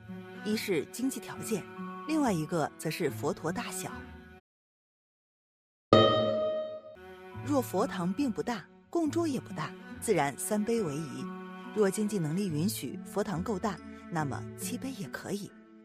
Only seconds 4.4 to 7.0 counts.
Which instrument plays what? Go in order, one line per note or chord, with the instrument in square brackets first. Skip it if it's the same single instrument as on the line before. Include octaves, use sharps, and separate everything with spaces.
[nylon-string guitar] D#5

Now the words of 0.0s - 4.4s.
一是经济条件，另外一个则是佛陀大小。